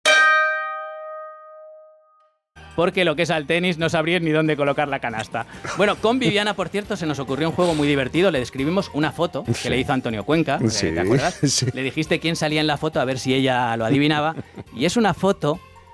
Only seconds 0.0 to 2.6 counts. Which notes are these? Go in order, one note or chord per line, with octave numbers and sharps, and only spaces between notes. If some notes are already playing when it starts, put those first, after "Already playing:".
D#5 G5